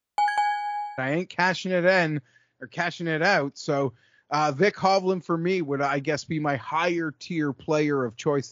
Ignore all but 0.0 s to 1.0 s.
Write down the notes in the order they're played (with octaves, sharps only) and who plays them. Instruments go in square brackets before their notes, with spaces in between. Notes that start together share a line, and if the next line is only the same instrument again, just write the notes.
[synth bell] G#5
G#6
G#5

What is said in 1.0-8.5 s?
I ain't cashing it in or cashing it out. So uh, Vic Hovland for me would I guess be my higher tier player of choice